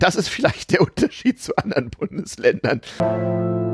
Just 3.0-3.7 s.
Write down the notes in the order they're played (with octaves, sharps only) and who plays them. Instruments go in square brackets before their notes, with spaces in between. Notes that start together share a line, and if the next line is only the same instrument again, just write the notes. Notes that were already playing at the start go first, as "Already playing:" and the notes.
Already playing: [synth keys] A2 F3 E5